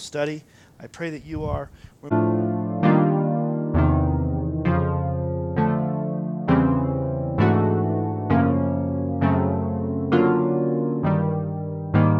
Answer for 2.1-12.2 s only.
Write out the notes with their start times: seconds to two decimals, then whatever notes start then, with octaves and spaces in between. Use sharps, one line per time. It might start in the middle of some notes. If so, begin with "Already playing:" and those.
Already playing: A2 F3 A3 D4 F4
2.83 D#3 G3 A#3 D4 F4
3.74 E2 C3 D#3
4.65 F2 C#3 F3
5.56 D3 F3 A3
6.48 E2 C#3 E3 G3 C4
7.38 G#2 E3 A3 D4 F#4
8.30 F#2 C#3 F3 A#3 C#4
9.21 F#2 C#3 F#3 A3 C4
10.12 D3 F#3 A#3 C#4 F4
11.03 G2 D#3 G3
11.94 G#2 D#3 G3 A#3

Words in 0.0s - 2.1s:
study. I pray that you are. We're